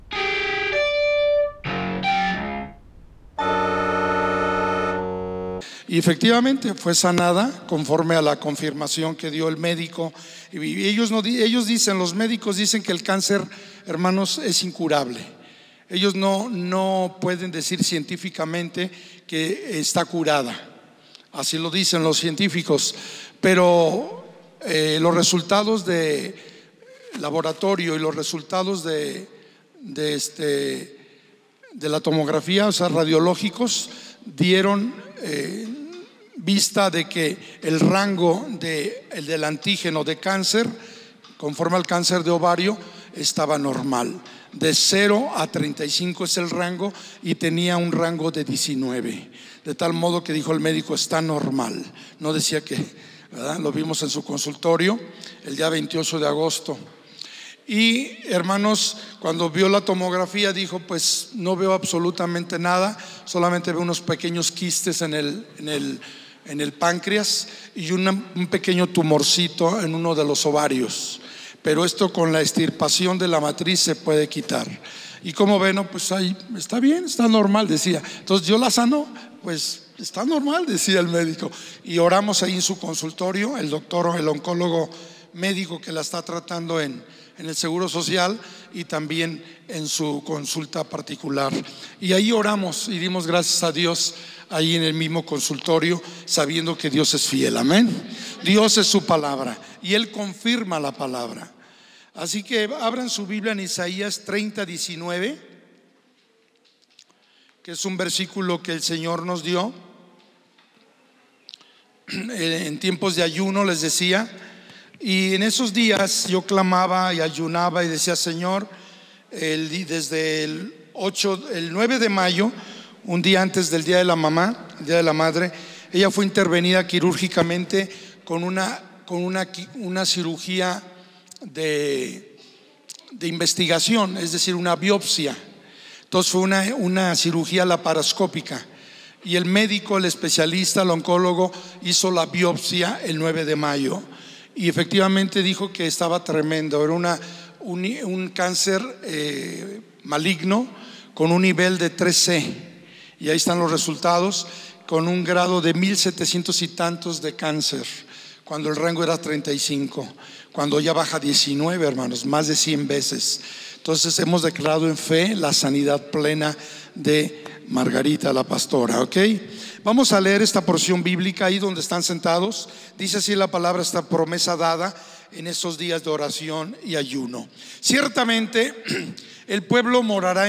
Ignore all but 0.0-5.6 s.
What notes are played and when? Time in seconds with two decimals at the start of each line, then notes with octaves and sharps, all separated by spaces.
0.13 G4 G#4
0.73 D5
1.66 C#3 F#3
2.04 F#3 G5
2.34 C#2
3.39 F#2 D4 A4 D#5 A5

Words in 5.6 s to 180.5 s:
Y efectivamente fue sanada conforme a la confirmación que dio el médico. Y ellos, no, ellos dicen, los médicos dicen que el cáncer, hermanos, es incurable. Ellos no, no pueden decir científicamente que está curada. Así lo dicen los científicos. Pero eh, los resultados de laboratorio y los resultados de, de, este, de la tomografía, o sea, radiológicos, dieron eh, vista de que el rango de, el del antígeno de cáncer, conforme al cáncer de ovario, estaba normal de 0 a 35 es el rango y tenía un rango de 19. De tal modo que dijo el médico, está normal. No decía que, ¿verdad? Lo vimos en su consultorio el día 28 de agosto. Y hermanos, cuando vio la tomografía dijo, pues no veo absolutamente nada, solamente veo unos pequeños quistes en el, en el, en el páncreas y un pequeño tumorcito en uno de los ovarios pero esto con la extirpación de la matriz se puede quitar. Y como ven, pues ahí está bien, está normal, decía. Entonces yo la sano, pues está normal, decía el médico. Y oramos ahí en su consultorio, el doctor, el oncólogo médico que la está tratando en, en el Seguro Social y también en su consulta particular. Y ahí oramos y dimos gracias a Dios ahí en el mismo consultorio, sabiendo que Dios es fiel. Amén. Dios es su palabra y Él confirma la palabra. Así que abran su Biblia en Isaías 30, 19, que es un versículo que el Señor nos dio. En tiempos de ayuno les decía, y en esos días yo clamaba y ayunaba y decía, Señor, desde el 8, el 9 de mayo, un día antes del Día de la Mamá, el Día de la Madre, ella fue intervenida quirúrgicamente con una, con una, una cirugía de, investigación, es decir, una biopsia. Entonces fue una, una cirugía laparoscópica. Y el médico, el especialista, el oncólogo, hizo la biopsia el 9 de mayo. Y efectivamente dijo que estaba tremendo. Era una, un, cáncer eh, maligno con un nivel de 3C. Y ahí están los resultados, con un grado de 1700 y tantos de cáncer, cuando el rango era 35 cuando ya baja 19, hermanos, más de 100 veces. Entonces hemos declarado en fe la sanidad plena de Margarita, la pastora, ¿ok? Vamos a leer esta porción bíblica ahí donde están sentados. Dice así la palabra, esta promesa dada en estos días de oración y ayuno. Ciertamente el pueblo morará